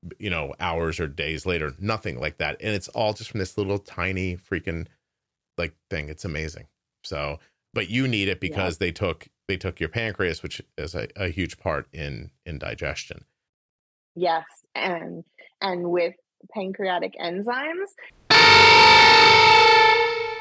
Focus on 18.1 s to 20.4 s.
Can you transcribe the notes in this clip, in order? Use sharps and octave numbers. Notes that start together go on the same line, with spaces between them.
A4 A#4